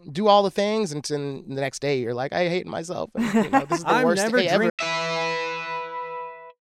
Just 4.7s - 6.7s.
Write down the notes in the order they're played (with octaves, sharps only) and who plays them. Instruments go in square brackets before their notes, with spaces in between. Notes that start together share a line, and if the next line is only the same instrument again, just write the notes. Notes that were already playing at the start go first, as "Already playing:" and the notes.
[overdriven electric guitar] B4 E5